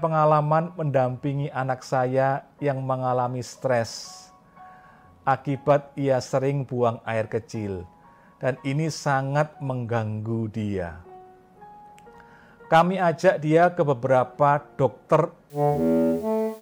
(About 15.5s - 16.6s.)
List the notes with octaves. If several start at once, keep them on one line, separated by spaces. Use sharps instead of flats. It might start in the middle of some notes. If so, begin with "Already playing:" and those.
D3
E2
A3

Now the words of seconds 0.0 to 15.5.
pengalaman mendampingi anak saya yang mengalami stres akibat ia sering buang air kecil, dan ini sangat mengganggu dia. Kami ajak dia ke beberapa dokter